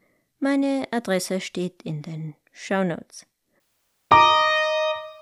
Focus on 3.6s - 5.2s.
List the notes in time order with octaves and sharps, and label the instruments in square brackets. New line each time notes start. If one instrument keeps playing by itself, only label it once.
[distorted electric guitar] D#5 [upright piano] A#5 D6